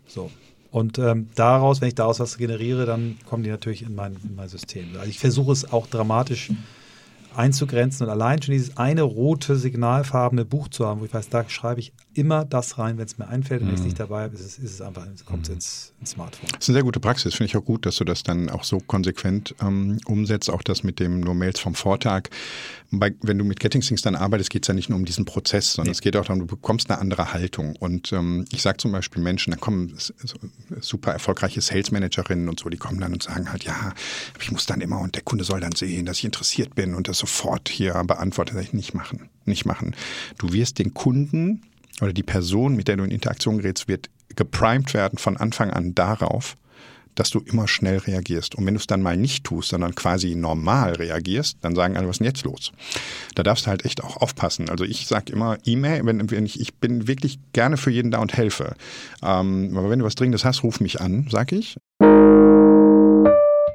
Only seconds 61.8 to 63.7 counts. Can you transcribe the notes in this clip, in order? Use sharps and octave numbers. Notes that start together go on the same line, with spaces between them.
G#3 D#4 A#4
D5